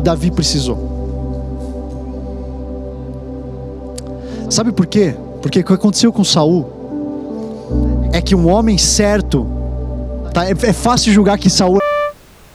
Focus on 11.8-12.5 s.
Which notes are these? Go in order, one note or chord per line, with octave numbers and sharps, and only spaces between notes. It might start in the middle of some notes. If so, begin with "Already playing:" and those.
Already playing: D5